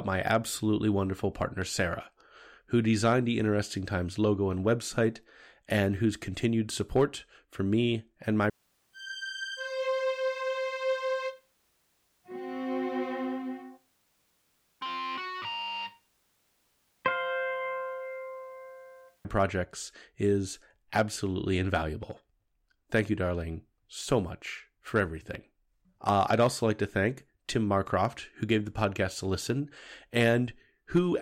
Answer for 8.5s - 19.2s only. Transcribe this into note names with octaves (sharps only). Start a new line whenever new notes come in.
G6
C5
C5
C4 F#4
C4 F4
F#4
G2 A#5
C5 F5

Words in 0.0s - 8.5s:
my absolutely wonderful partner, Sarah, who designed the Interesting Times logo and website and whose continued support for me and my